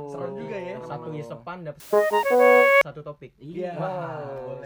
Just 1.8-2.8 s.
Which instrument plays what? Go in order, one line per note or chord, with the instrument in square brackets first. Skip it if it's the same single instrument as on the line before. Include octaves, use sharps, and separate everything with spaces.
[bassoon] G#3 [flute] D#5
[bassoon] G#3 [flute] A#5
[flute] C#5
[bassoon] B3
[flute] C#5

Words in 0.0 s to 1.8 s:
serem juga ya. satu isepan dapat